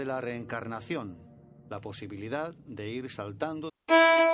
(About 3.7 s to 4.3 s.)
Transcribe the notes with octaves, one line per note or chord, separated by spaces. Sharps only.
E4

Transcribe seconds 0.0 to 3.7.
la reencarnación, la posibilidad de ir saltando